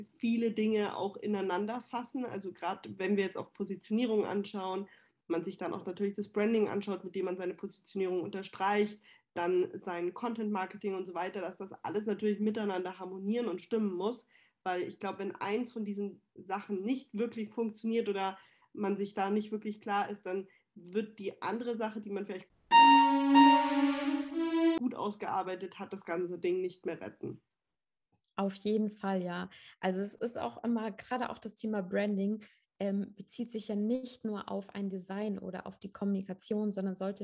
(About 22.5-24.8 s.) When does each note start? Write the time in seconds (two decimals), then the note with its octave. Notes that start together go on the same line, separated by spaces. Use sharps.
22.72 C#4 A#5
23.35 D4 A#5
23.99 D#4
24.31 E4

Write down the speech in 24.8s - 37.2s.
gut ausgearbeitet hat, das ganze Ding nicht mehr retten. Auf jeden Fall, ja. Also es ist auch immer, gerade auch das Thema Branding, ähm, bezieht sich ja nicht nur auf ein Design oder auf die Kommunikation, sondern sollte